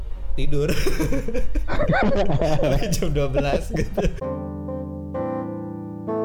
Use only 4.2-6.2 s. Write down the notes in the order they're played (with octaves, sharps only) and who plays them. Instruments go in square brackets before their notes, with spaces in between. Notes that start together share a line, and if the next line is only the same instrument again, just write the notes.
[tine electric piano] E2 D3 G3 D4 G4 [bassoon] C4
[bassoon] C4
[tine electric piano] A2 E3 G3 D4 G4 [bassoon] C4
[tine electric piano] A2 E3 B3 [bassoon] A3